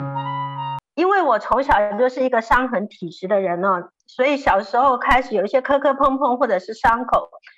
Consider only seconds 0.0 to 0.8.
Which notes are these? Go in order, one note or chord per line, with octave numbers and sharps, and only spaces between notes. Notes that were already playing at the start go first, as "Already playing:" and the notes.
Already playing: C#3
A#5
B5
A#5